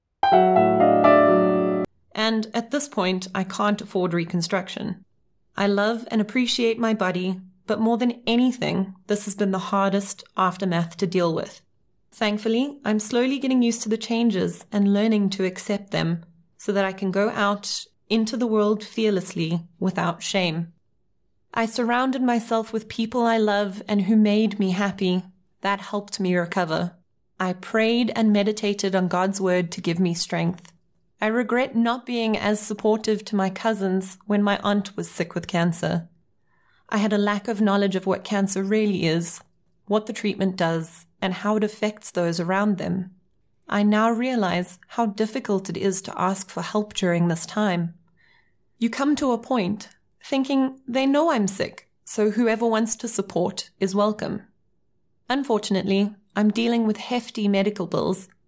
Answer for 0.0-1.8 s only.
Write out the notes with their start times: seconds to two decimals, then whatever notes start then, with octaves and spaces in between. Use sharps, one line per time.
0.23 G5
0.32 F#3 E5 F#5
0.55 A2 E5 F#5
0.80 D4 D#5 F5
1.04 D4 D5 E5
1.28 F#3
1.51 D4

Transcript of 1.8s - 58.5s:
And at this point, I can't afford reconstruction. I love and appreciate my body, but more than anything, this has been the hardest aftermath to deal with. Thankfully, I'm slowly getting used to the changes and learning to accept them so that I can go out into the world fearlessly without shame. I surrounded myself with people I love and who made me happy. That helped me recover. I prayed and meditated on God's word to give me strength. I regret not being as supportive to my cousins when my aunt was sick with cancer. I had a lack of knowledge of what cancer really is, what the treatment does, and how it affects those around them. I now realize how difficult it is to ask for help during this time. You come to a point thinking they know I'm sick, so whoever wants to support is welcome. Unfortunately, I'm dealing with hefty medical bills,